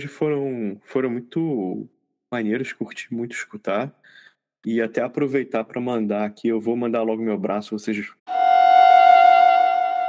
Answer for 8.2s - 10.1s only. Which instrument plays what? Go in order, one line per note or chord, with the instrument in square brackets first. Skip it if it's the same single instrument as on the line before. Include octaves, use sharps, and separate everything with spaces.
[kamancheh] F5 F#5